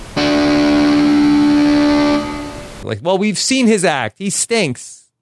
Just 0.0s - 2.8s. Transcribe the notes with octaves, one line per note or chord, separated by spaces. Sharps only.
D4 F#4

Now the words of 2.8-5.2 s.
Like, well, we've seen his act. He stinks.